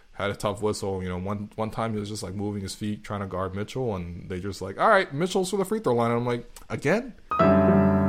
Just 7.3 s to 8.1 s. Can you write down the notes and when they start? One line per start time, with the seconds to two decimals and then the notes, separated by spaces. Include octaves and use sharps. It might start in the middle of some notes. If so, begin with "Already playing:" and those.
7.31 D#6
7.39 F#2 D3 G3 E5 E6
7.68 F#2 D3 G3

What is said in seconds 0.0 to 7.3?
Had a tough whistle. You know, one one time he was just like moving his feet trying to guard Mitchell, and they just like, all right, Mitchell's for the free throw line. And I'm like, again,